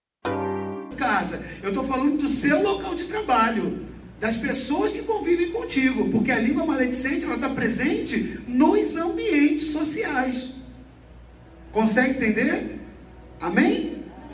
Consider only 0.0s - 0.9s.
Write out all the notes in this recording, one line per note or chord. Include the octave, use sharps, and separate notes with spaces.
G2 C#3 C#4 D#4 F4 G4 B4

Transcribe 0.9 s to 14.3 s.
casa. Eu estou falando do seu local de trabalho das pessoas que convivem contigo, porque a língua maledicente ela está presente nos ambientes sociais. Consegue entender? Amém?